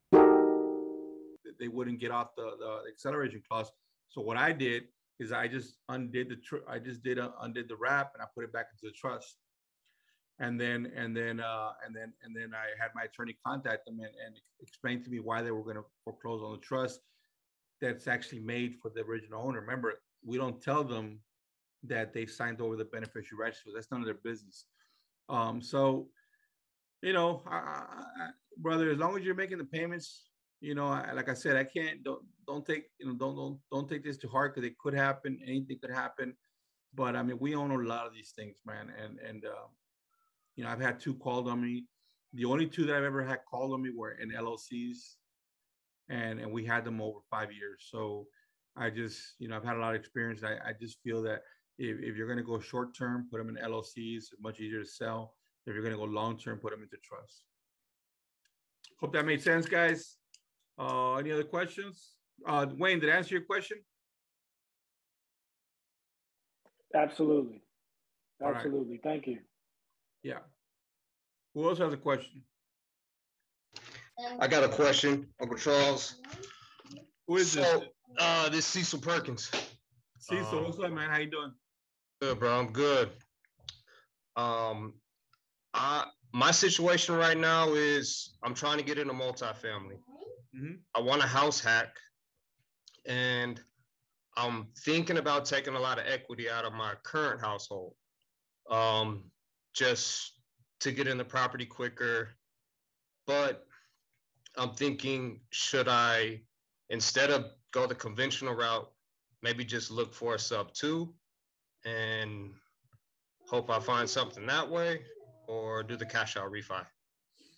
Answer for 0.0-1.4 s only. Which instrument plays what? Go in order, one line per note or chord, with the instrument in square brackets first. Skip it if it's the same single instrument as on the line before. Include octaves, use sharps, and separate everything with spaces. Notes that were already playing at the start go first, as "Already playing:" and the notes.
[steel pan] D#4 F#4 G4 A4 A#4 D#5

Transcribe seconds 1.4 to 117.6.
they wouldn't get off the, the acceleration clause. So what I did is I just undid the tr- I just did a, undid the wrap and I put it back into the trust. And then and then uh, and then and then I had my attorney contact them and, and explain to me why they were going to foreclose on the trust that's actually made for the original owner. Remember, we don't tell them that they signed over the beneficiary register. That's none of their business. Um, so, you know, I, I, brother, as long as you're making the payments, you know, I, like I said, I can't don't don't take you know don't don't don't take this to heart because it could happen. Anything could happen. But I mean, we own a lot of these things, man. And and uh, you know, I've had two called on me. The only two that I've ever had called on me were in LLCs and and we had them over five years. So I just, you know, I've had a lot of experience. I, I just feel that if, if you're going to go short term, put them in LLCs, much easier to sell. If you're going to go long term, put them into trust. Hope that made sense, guys. Uh, any other questions? Uh, Wayne, did I answer your question? Absolutely. Absolutely. Right. Thank you. Yeah. Who else has a question? I got a question, Uncle Charles. Who is so, this? Uh, this Cecil Perkins. Cecil, um, what's up, man? How you doing? Good, bro. I'm good. Um, I my situation right now is I'm trying to get into multifamily. Mm-hmm. I want a house hack, and I'm thinking about taking a lot of equity out of my current household, um, just to get in the property quicker. But I'm thinking, should I, instead of go the conventional route, maybe just look for a sub to and hope I find something that way, or do the cash out refi?